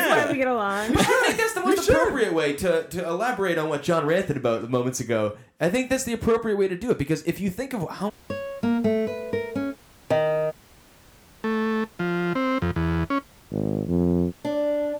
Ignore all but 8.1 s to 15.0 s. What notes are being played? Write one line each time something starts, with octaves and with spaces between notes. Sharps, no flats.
C#5
A#3
A3
B4
A#4
C#4
D#3
A3
F3
C4
F2
E2
C#4
G#1
F2
D4